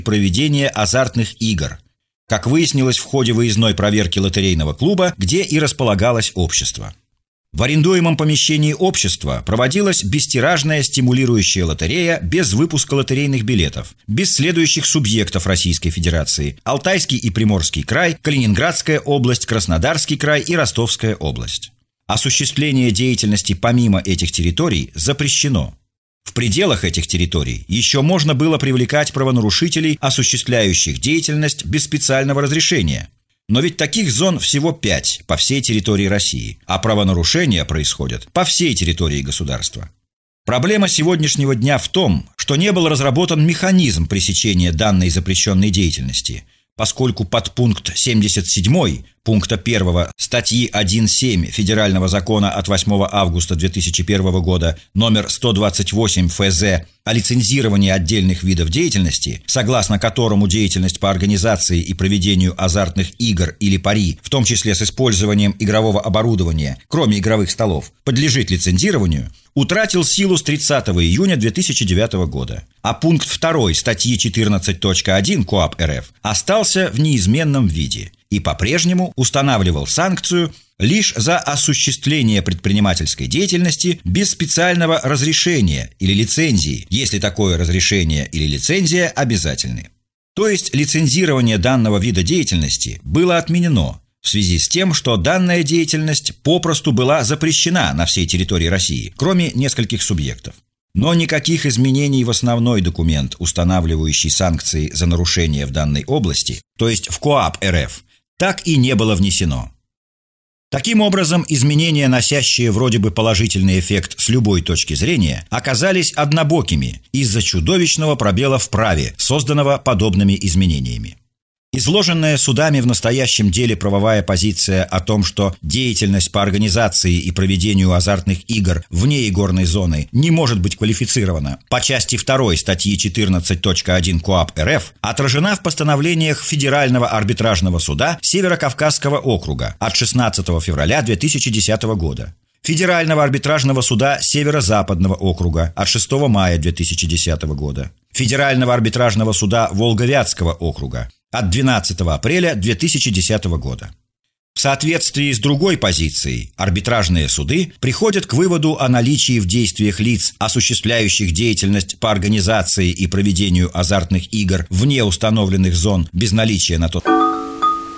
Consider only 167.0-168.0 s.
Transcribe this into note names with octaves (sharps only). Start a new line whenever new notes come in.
C#4 E4 A4 C#5 D6
D#6
E6
D#6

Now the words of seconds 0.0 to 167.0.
проведение азартных игр, как выяснилось в ходе выездной проверки лотерейного клуба, где и располагалось общество. В арендуемом помещении общества проводилась бестиражная стимулирующая лотерея без выпуска лотерейных билетов, без следующих субъектов Российской Федерации– Алтайский и Приморский край, Калининградская область, Краснодарский край и Ростовская область. Осуществление деятельности помимо этих территорий запрещено. В пределах этих территорий еще можно было привлекать правонарушителей, осуществляющих деятельность без специального разрешения. Но ведь таких зон всего пять по всей территории России, а правонарушения происходят по всей территории государства. Проблема сегодняшнего дня в том, что не был разработан механизм пресечения данной запрещенной деятельности– поскольку подпункт 77 пункта 1 статьи 1.7 Федерального закона от 8 августа 2001 года номер 128 ФЗ о лицензировании отдельных видов деятельности, согласно которому деятельность по организации и проведению азартных игр или пари, в том числе с использованием игрового оборудования, кроме игровых столов, подлежит лицензированию, утратил силу с 30 июня 2009 года, а пункт 2 статьи 14.1 КоАП РФ остался в неизменном виде и по-прежнему устанавливал санкцию лишь за осуществление предпринимательской деятельности без специального разрешения или лицензии, если такое разрешение или лицензия обязательны. То есть лицензирование данного вида деятельности было отменено, в связи с тем, что данная деятельность попросту была запрещена на всей территории России, кроме нескольких субъектов. Но никаких изменений в основной документ, устанавливающий санкции за нарушение в данной области, то есть в КОАП РФ, так и не было внесено. Таким образом, изменения, носящие вроде бы положительный эффект с любой точки зрения, оказались однобокими из-за чудовищного пробела в праве, созданного подобными изменениями. Изложенная судами в настоящем деле правовая позиция о том, что деятельность по организации и проведению азартных игр вне игорной зоны не может быть квалифицирована по части 2 статьи 14.1 КоАП РФ, отражена в постановлениях Федерального арбитражного суда Северо-Кавказского округа от 16 февраля 2010 года. Федерального арбитражного суда Северо-Западного округа от 6 мая 2010 года, Федерального арбитражного суда Волговятского округа от 12 апреля 2010 года. В соответствии с другой позицией, арбитражные суды приходят к выводу о наличии в действиях лиц, осуществляющих деятельность по организации и проведению азартных игр вне установленных зон без наличия на то